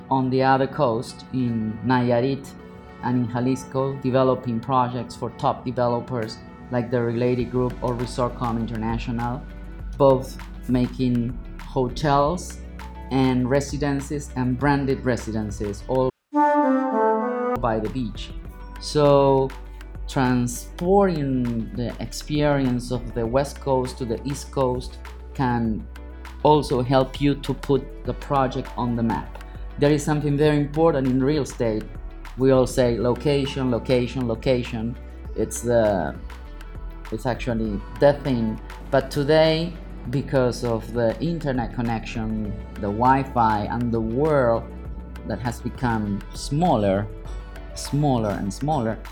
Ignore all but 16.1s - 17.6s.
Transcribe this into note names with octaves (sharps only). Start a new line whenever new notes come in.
D4
C4
A3
B3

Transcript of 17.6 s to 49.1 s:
by the beach. So transporting the experience of the west coast to the east coast can also help you to put the project on the map. There is something very important in real estate. We all say location, location, location. It's the it's actually the thing. But today, because of the internet connection, the Wi-Fi, and the world that has become smaller, smaller and smaller,